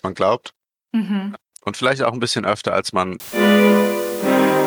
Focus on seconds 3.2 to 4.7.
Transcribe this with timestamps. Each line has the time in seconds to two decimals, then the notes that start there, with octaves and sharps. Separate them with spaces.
3.34 G#3 B3 F4 B4 D5
4.20 D#3 G3 C4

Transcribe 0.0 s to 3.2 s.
man glaubt. Mhm. Und vielleicht auch ein bisschen öfter, als man